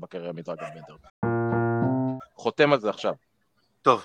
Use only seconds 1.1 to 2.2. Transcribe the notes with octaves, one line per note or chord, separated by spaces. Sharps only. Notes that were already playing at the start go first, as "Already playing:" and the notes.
A#2
A#2
C3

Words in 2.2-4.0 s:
חותם על זה עכשיו. טוב,